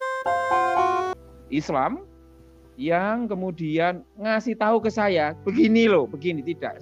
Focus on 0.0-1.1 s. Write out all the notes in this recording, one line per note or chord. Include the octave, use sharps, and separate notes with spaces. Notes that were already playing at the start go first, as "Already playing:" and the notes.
C5
C5 F5
F4 F#5
F#4 F#5